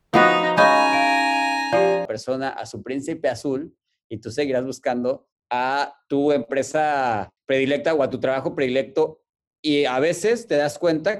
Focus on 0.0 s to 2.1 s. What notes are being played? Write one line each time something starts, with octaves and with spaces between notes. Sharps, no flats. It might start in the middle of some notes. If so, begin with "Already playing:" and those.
F3 B3 D#4 F#4 A#5
G#3 C#4 D#4 F5 G#5 A#5 B5
F5 D7
F3 G4 D5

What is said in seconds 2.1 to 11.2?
persona, a su príncipe azul, y tú seguirás buscando a tu empresa predilecta o a tu trabajo predilecto. Y a veces te das cuenta